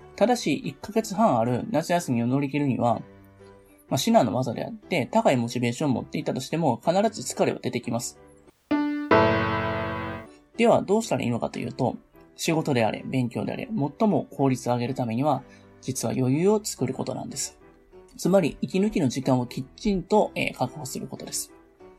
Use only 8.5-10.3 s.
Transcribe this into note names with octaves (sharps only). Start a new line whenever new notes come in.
D4
F#1 A2 E4 A4 B4 E5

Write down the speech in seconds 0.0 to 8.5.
ただし、1ヶ月半ある夏休みを乗り切るには、まあ、至難の技であって、高いモチベーションを持っていたとしても、必ず疲れは出てきます。